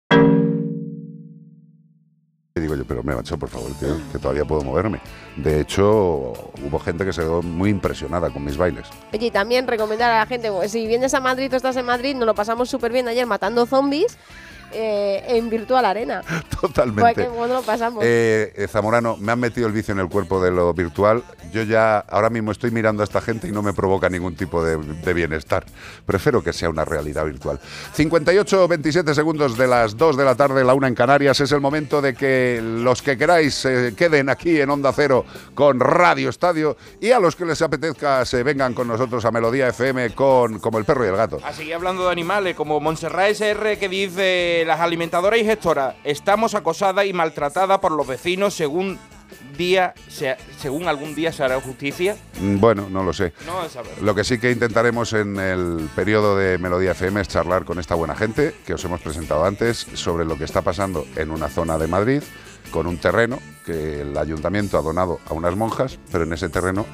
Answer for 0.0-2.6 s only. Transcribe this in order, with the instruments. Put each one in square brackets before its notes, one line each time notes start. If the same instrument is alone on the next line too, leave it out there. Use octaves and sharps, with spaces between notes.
[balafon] D#3 F3 A3 C#4 G4 A#4